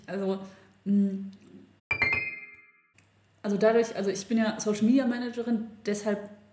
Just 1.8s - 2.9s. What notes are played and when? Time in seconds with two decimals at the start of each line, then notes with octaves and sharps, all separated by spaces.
1.91 D7
2.02 C7
2.13 D#7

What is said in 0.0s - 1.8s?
Also, mm,